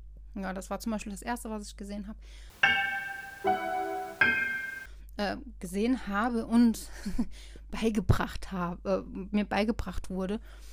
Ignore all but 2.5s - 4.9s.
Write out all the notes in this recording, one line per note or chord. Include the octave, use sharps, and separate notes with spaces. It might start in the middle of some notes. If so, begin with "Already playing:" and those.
G5 G6 A6 C#7 E7 F7
G3 E4 F#5
G6 C7 D7 D#7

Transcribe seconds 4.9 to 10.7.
Äh, gesehen habe und beigebracht habe, äh, mir beigebracht wurde